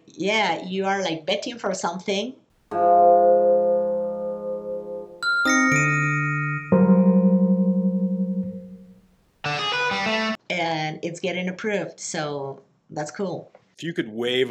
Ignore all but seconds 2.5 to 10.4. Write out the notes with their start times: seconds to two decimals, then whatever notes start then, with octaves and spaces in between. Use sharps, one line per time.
2.71 G#2 F3
5.23 F6
5.45 C4 D#4 D#6 A#6 C#7
5.72 D3 D7 D#7
6.72 F#3 G3 A#4 C5
9.46 D3
9.59 G#4
9.73 B4
9.91 G3
10.06 A3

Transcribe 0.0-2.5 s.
yeah, you are like betting for something